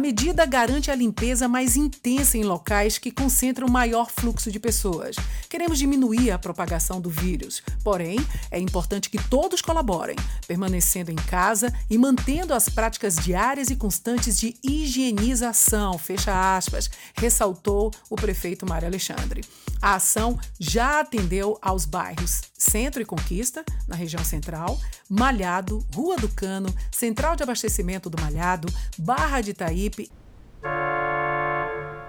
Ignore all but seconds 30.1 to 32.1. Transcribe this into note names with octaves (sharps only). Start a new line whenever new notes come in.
D3 F4 C#5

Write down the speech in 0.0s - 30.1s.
medida garante a limpeza mais intensa em locais que concentram maior fluxo de pessoas. Queremos diminuir a propagação do vírus, porém, é importante que todos colaborem, permanecendo em casa e mantendo as práticas diárias e constantes de higienização, fecha aspas, ressaltou o prefeito Mário Alexandre. A ação já atendeu aos bairros Centro e Conquista, na região central, Malhado, Rua do Cano, Central de Abastecimento do Malhado, Barra de Itaípe